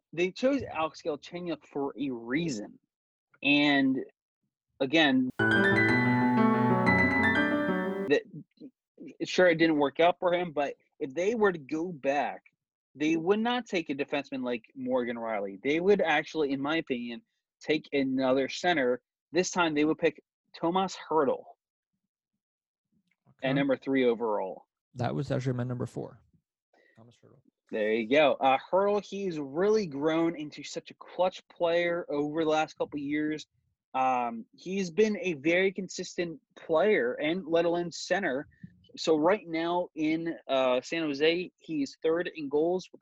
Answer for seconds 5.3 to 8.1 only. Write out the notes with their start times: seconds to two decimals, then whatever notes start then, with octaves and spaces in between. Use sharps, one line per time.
5.39 A2 F#6
5.51 G6
5.56 G3
5.64 A6
5.72 A2 B6
5.88 B2 B6
6.05 B2
6.21 B2
6.37 A3
6.54 B2
6.70 F#3
6.86 F#2 B6
6.98 B6
7.02 C4
7.11 B6
7.18 A3 A6
7.35 D4 G6
7.51 D4
7.68 F#3
7.84 G3